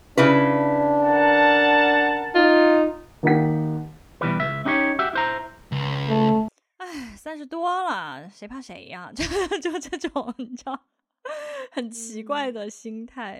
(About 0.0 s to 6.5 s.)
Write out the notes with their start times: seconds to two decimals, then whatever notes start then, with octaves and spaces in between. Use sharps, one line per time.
0.17 C#3 D4 E4 B4
1.02 A#4 F#5 A5
2.35 D#4 F4
3.23 D#2 A#3 D#4 G4 F#5 B6
4.21 B2 E3 G3 B4
4.40 C#2 E5
4.65 C#4 D#4 G4 B4 C#5
4.99 F#4 G4 E5
5.13 E4 C5 A#5
5.72 C#2
6.08 A3